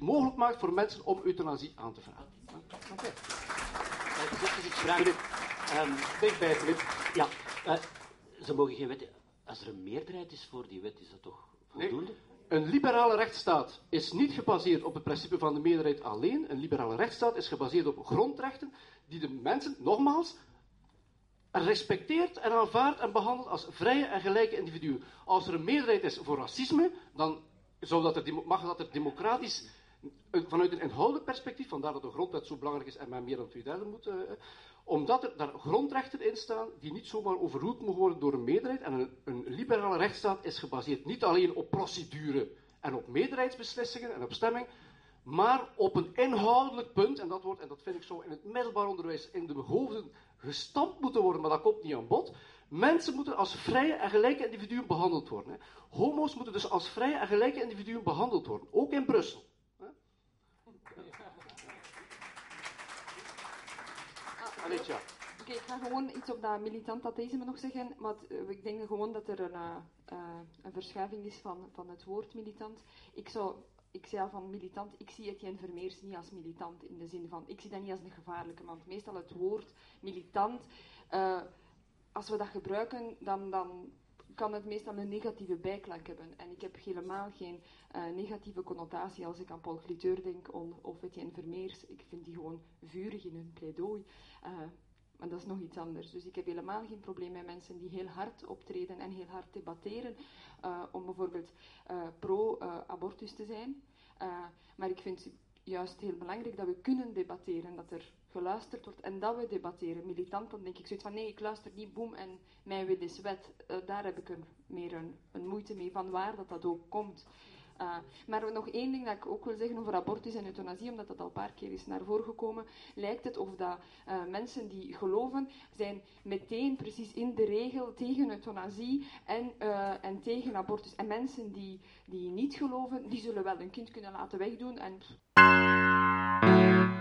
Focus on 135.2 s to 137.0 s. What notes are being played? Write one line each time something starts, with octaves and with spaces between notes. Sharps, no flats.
F#2 C6 F#6 G#6 C7 E7
A2 F#3